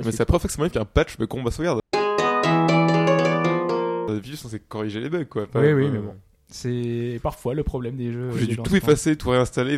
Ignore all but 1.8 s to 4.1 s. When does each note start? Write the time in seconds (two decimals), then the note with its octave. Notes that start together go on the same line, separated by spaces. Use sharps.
1.93 G#3 G#5
2.18 B3 D#5
2.43 E3 E5
2.68 E3 D5
2.88 D5
2.94 G#3
3.07 C#5
3.19 B3
3.25 D5
3.44 F3
3.69 A#3